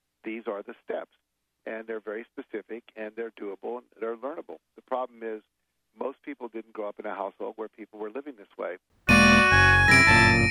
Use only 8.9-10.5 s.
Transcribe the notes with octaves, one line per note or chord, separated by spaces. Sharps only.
E1 G#3 A#3 F#4 D5 D#7
F#1 G#5
F#2 A2 C3 E4 A#6 D7
G1 F#2 A#2 A5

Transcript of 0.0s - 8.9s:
these are the steps and they're very specific and they're doable and they're learnable. The problem is most people didn't grow up in a household where people were living this way.